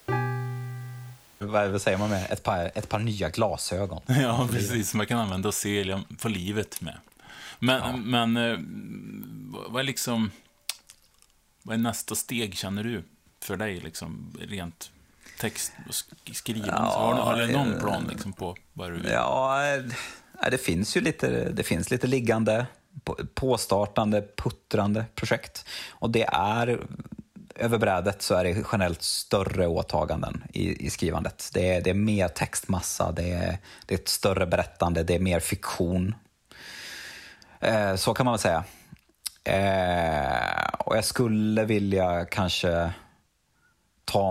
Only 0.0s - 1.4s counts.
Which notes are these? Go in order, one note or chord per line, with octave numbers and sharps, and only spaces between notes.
B2 G4 G#5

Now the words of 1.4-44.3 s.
vad, är det, vad säger man med? Ett par, ett par nya glasögon. Ja, precis. Som man kan använda och se på livet med. Men, ja. men eh, vad är liksom... Vad är nästa steg, känner du, för dig, liksom, rent text och skrivande? Ja, har, har du någon plan liksom, på vad du vill? Ja, det finns ju lite, det finns lite liggande påstartande, puttrande projekt. Och det är över brädet så är det generellt större åtaganden i, i skrivandet. Det är, det är mer textmassa, det är, det är ett större berättande, det är mer fiktion. Eh, så kan man väl säga. Eh, och jag skulle vilja kanske ta